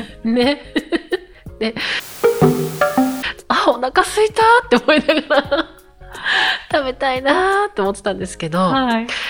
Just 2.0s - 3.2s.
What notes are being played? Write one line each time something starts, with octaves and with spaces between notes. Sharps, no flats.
G#4 A#4
D#3 B3 G4 A4
D5 F#5 D6 E6 F6 G#6
C4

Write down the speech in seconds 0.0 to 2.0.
ね。で、